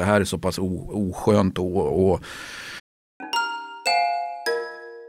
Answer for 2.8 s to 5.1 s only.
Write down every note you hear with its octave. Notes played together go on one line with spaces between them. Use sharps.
C#4 D#4
G4 A#5 F6
C5 F5 F#5 G#5 E7
F4 A#4 D#5 G#6